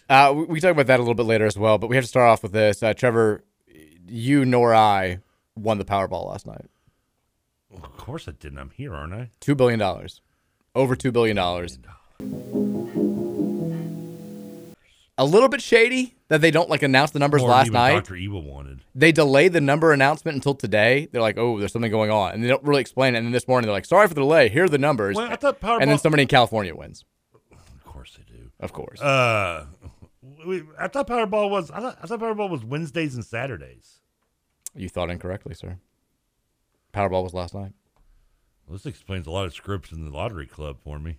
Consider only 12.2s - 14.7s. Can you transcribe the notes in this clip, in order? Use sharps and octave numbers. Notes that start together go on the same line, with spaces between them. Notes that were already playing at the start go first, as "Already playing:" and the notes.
Already playing: B2 G#3 C4
B2
G#3 C4
A#2
F3 G#3 B3 D4
A#2
F3 G#3 B3 D4
E3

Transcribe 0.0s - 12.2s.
Uh, we, we talk about that a little bit later as well, but we have to start off with this. Uh, Trevor, you nor I won the Powerball last night. Of course I didn't. I'm here, aren't I? Two billion dollars, over two billion dollars.